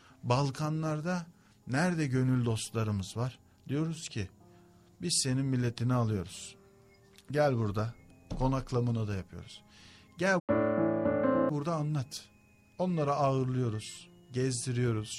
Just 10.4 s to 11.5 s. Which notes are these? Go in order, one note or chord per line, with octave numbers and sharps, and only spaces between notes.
A2 D4
E3
A2 D4
C4
E3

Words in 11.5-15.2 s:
burada anlat. Onlara ağırlıyoruz, gezdiriyoruz